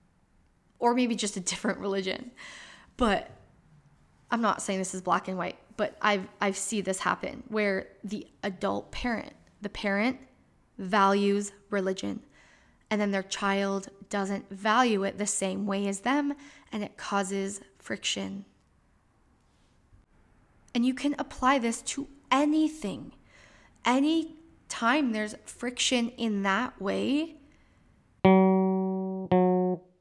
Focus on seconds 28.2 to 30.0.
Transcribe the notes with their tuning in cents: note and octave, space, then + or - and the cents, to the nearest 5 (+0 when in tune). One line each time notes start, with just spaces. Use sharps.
F#3 +40
F#3 -25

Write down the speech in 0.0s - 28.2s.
Or maybe just a different religion. But I'm not saying this is black and white, but I've I've seen this happen where the adult parent, the parent values religion and then their child doesn't value it the same way as them and it causes friction. And you can apply this to anything. Any time there's friction in that way,